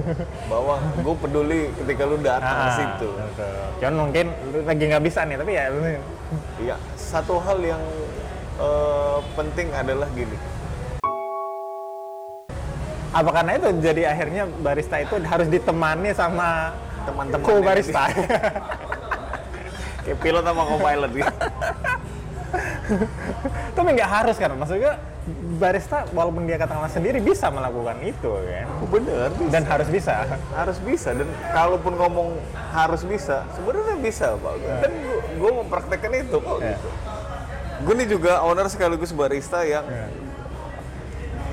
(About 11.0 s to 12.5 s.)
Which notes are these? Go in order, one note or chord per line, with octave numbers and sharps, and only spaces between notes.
G4 E5 G#5 C#6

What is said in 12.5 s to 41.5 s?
Apa karena itu jadi akhirnya barista itu harus ditemani sama Teman-teman co yang barista? kayak pilot sama co-pilot gitu. Tapi nggak harus kan maksudnya barista walaupun dia katakanlah sendiri bisa melakukan itu kan bener bisa. dan harus bisa harus bisa dan kalaupun ngomong harus bisa sebenarnya bisa pak dan gue mempraktekkan itu kok Ya. gitu gue nih juga owner sekaligus barista yang Ya.